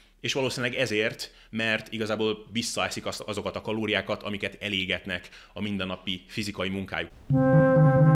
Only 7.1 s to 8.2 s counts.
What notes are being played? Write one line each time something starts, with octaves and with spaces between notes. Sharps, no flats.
C#3 C4
D#3
D#3
C#3
D#3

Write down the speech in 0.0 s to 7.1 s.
és valószínűleg ezért, mert igazából visszaeszik azokat a kalóriákat, amiket elégetnek a mindennapi fizikai munkájuk